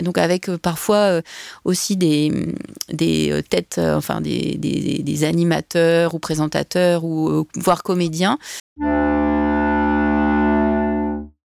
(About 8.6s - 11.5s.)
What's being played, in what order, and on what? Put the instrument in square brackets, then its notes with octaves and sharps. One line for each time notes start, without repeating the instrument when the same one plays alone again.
[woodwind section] D2 D4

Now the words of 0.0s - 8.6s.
Et donc avec parfois aussi des des têtes enfin des, des, des animateurs ou présentateurs ou euh, voire comédiens